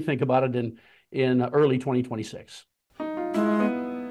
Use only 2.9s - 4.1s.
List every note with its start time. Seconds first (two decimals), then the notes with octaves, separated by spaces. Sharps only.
3.00 D#4
3.17 F4
3.34 G#3 E4
3.60 B3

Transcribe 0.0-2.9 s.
think about it in in early 2026.